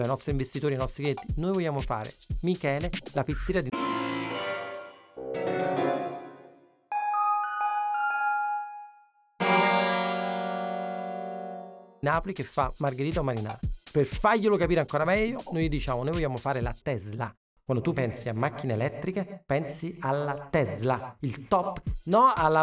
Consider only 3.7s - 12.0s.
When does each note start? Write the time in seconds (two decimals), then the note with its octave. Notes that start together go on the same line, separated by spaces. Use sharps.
3.73 C#4 E4 F4 A#4 C5
4.30 G4 B4 C#5 D5 F5
5.17 C2
5.34 F#3 E5
5.47 D3 F3 F#4
5.59 C#3 F#3 G4
5.76 G#2 C4 D#4 F4 G#4 B4
6.92 G#5
7.14 D#6
7.44 F#6
7.61 G#5
7.94 F6
8.10 G#5
9.40 F#3 G3 A#3